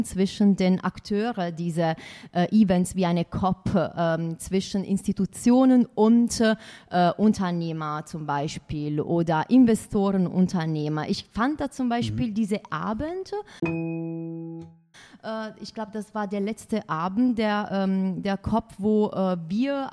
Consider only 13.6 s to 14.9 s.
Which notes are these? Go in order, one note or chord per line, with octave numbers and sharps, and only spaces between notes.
E3 D#7